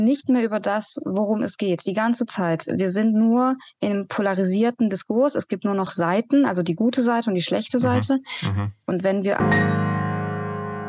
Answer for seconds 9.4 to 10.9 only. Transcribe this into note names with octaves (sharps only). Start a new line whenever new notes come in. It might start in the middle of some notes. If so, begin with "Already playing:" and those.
Already playing: G#2 D#3 F#3 A#3
A#6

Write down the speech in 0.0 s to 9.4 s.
nicht mehr über das, worum es geht, die ganze Zeit. Wir sind nur im polarisierten Diskurs. Es gibt nur noch Seiten, also die gute Seite und die schlechte mhm. Seite. Mhm. Und wenn wir